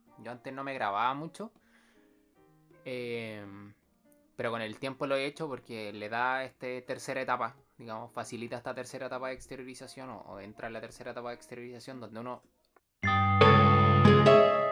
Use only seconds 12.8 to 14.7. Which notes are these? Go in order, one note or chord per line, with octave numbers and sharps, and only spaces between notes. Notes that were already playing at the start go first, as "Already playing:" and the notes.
G2 G5 D#6 A6 C7
C#2 A4 B4 C#5 D#6 A6
G#3 G#4
G#4 C#5 D#5 E5 B6